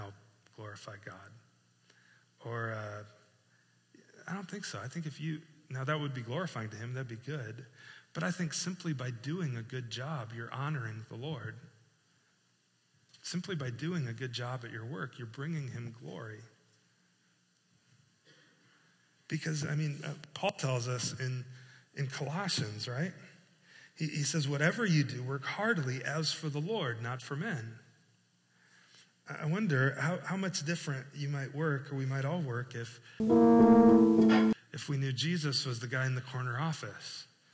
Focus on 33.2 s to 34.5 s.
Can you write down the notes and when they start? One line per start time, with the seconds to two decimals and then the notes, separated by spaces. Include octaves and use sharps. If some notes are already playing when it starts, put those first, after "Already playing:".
Already playing: A3 A4
33.29 A#3 E4
33.59 A3
33.88 E4
34.18 A3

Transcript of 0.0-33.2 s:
I'll glorify God. Or, uh, I don't think so. I think if you, now that would be glorifying to Him, that'd be good. But I think simply by doing a good job, you're honoring the Lord. Simply by doing a good job at your work, you're bringing Him glory. Because, I mean, uh, Paul tells us in, in Colossians, right? He, he says, Whatever you do, work heartily as for the Lord, not for men. I wonder how, how much different you might work, or we might all work, if,